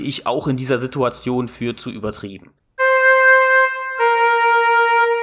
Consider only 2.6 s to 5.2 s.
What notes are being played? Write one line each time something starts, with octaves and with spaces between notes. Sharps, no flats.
C5
A#4